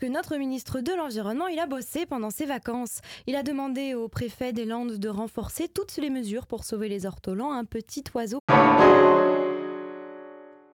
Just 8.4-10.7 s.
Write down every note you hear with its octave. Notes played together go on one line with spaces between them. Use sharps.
D#2 A2 D3 B4 C#5
F#3 C#4 D4 G#4 C5 D#5